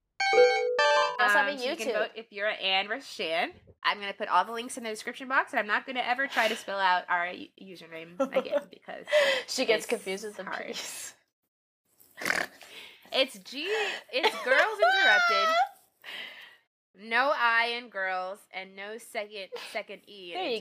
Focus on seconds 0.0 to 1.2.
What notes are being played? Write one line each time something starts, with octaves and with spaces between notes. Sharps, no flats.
G5 C#7
A4 B4
D5 A5 G6
B5 C6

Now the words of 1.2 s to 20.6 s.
also Um, have a so you YouTube. can vote if you're an Anne versus Shan. I'm going to put all the links in the description box, and I'm not going to ever try to spell out our username again because she gets confused with the hard. it's G. It's Girls Interrupted. No I in girls and no second second E. in There you